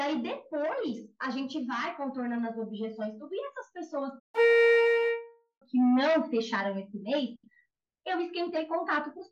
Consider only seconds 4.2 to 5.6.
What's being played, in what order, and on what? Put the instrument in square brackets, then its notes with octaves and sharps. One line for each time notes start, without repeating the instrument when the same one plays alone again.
[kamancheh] A#4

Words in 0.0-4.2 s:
aí, depois, a gente vai contornando as objeções, tudo. E essas pessoas